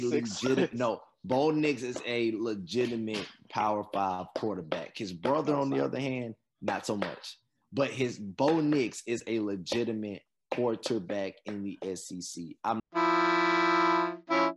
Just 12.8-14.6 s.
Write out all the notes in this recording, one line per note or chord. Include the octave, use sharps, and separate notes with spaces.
F3 E4
F3 C#4 E4